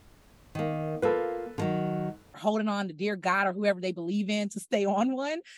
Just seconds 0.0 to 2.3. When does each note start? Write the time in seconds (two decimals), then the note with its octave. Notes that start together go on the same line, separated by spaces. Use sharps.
0.55 D#3 A#3
1.02 A#3 F4 A4 B4
1.58 D3 D#3 F#3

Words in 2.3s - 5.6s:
holding on to dear God or whoever they believe in to stay on one.